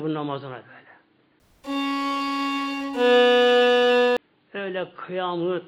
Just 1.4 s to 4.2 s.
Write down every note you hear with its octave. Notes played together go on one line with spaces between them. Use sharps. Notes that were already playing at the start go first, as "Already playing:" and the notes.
C#4
B3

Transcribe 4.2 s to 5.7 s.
Öyle kıyamı